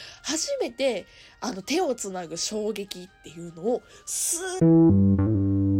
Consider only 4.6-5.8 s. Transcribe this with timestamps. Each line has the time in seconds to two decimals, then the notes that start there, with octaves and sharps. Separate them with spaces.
4.61 E3
4.89 G2
5.19 G2
5.26 A2
5.35 G2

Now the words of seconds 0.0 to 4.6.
初めて、あの、手をつなぐ衝撃っていうのを、す